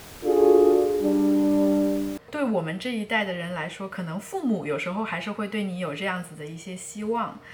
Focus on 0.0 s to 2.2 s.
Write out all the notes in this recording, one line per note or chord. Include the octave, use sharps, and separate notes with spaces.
D4 F4 F#4 G#4 A4
G3 D4